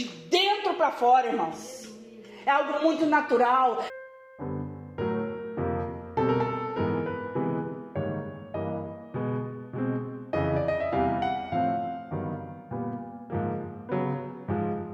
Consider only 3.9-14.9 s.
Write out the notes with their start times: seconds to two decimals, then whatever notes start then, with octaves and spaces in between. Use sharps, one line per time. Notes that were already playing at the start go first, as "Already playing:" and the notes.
Already playing: C5
4.39 F#2 D3 G3 B3
4.98 A2 F#3 A3 A#4
5.57 F2 C3 F3 A#3
6.17 B2 G3 C4 A4
6.29 A#4
6.40 A4
6.76 G#2 E3 G#3 B3 A#4
7.06 B4
7.35 C3 E3 G#3 B3
7.95 G#2 D#3 G3 A#3 C#5
8.54 G2 E3 G3 A#3 D#5
9.14 B2 G#3 B3
9.73 B2 G#3 C4
10.33 F2 C#3 E3 D#5
10.56 D5
10.68 D#5
10.80 E5
10.92 E2 C3 E3 G3 F5
11.22 F#5
11.52 A2 F3 A3 C4 F5
12.11 G2 D#3 F#3 B3
12.71 A#2 G3 B3
13.30 G#2 F3 A#3
13.89 C#3 F#3 B3
14.48 G#2 F3 G#3